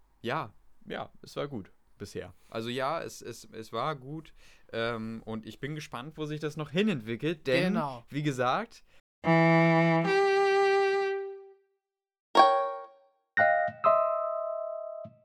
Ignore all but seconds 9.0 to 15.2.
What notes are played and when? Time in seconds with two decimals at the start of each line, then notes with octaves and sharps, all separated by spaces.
9.25 E3
10.07 G4
12.35 A#4 C#5 G5
13.37 D#5 F5 G5 F#6 A#6
13.84 D#5 E5 C6 D#6 E6